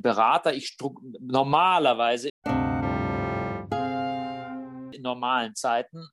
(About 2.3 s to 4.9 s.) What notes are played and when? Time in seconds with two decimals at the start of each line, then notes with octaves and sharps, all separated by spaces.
2.46 G#1 D2 G2 C3 D4 D#5 F5 F#5
2.82 A2 F3 G3
3.72 C3 C4 G#4 F5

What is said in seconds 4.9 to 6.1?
in normalen Zeiten,